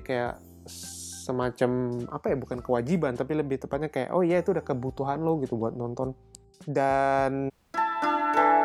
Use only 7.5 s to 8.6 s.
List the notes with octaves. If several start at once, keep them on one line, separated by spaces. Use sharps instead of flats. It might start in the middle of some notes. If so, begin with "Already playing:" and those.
E4 A5
D4 E4
E3 A4